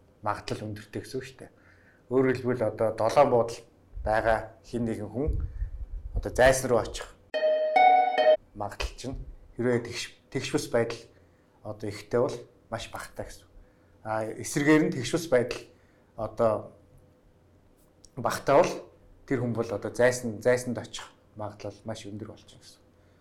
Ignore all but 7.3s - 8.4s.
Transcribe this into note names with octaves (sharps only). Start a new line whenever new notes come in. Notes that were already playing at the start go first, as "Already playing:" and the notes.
D#5
F#5
D#5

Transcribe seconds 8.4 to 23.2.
магадлал чинь хэрвээ тэгш тэгшвэс байдал одоо ихтэй бол маш багатай гэсэн. Эсрэгээр нь тэгшвэс байдал одоо багатай бол тэр хүн бол одоо зайсан зайсанд очих магадлал маш өндөр болчихно гэсэн.